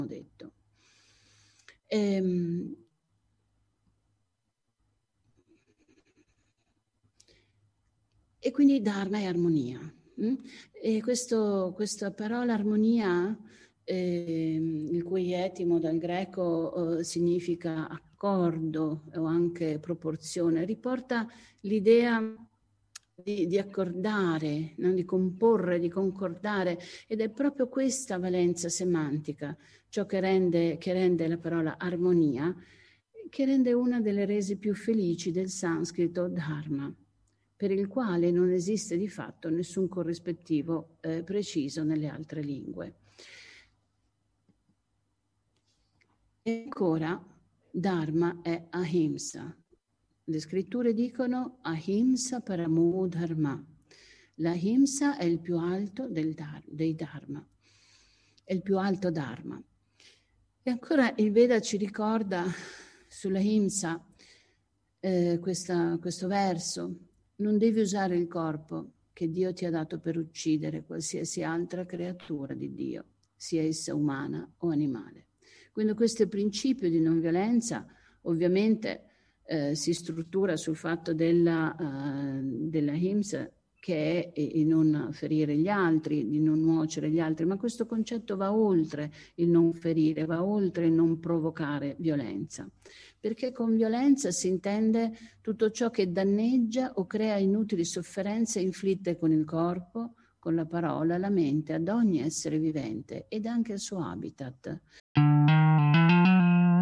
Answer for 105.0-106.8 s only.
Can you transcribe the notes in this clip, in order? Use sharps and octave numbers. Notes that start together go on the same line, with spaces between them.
D3
D#3
D3
E3
F3
F#3
F3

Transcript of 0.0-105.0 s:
detto. Ehm, e quindi Dharma è armonia. Mm? E questo, questa parola armonia, eh, il cui etimo dal greco eh, significa accordo o anche proporzione, riporta l'idea di, di accordare, no? di comporre, di concordare ed è proprio questa valenza semantica ciò che rende, che rende la parola armonia, che rende una delle rese più felici del sanscrito dharma, per il quale non esiste di fatto nessun corrispettivo eh, preciso nelle altre lingue. E ancora, dharma è ahimsa, le scritture dicono ahimsa paramo dharma. L'ahimsa è il più alto dar, dei dharma, è il più alto dharma. E ancora il Veda ci ricorda sull'ahimsa eh, questa, questo verso, non devi usare il corpo che Dio ti ha dato per uccidere qualsiasi altra creatura di Dio, sia essa umana o animale. Quindi questo principio di non violenza ovviamente eh, si struttura sul fatto della, uh, della HIMS che è di non ferire gli altri, di non nuocere gli altri, ma questo concetto va oltre il non ferire, va oltre il non provocare violenza, perché con violenza si intende tutto ciò che danneggia o crea inutili sofferenze inflitte con il corpo, con la parola, la mente, ad ogni essere vivente ed anche al suo habitat.